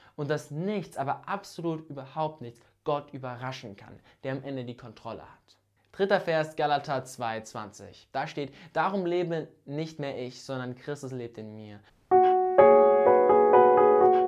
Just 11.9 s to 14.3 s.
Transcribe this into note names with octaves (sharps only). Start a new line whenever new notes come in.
F#4
G#4 C#5
F#4 B4
G#4
F#4 B4
G#4
F#4